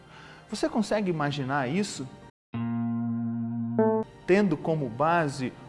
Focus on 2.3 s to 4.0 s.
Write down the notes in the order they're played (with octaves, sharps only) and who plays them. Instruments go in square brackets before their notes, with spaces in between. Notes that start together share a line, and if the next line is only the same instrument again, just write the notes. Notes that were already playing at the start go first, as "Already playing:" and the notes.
[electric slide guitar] A#2
[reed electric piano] A3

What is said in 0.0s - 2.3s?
Você consegue imaginar isso,